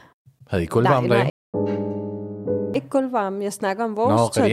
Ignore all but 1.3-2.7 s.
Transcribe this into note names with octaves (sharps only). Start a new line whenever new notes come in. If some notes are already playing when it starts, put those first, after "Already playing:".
G#2 G3 D4 G#4 B4
G#2 G3 D4 G#4 B4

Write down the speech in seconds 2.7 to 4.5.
ikke gulvvarme. Jeg snakker om vores Nå, toilet.